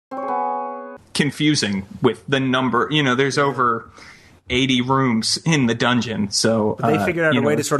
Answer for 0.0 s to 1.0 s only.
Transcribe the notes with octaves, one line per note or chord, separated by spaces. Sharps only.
C4
C#5
G#4
B3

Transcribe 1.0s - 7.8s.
confusing with the number. You know, there's over. 80 rooms in the dungeon, so They uh, figured out a way know, to sort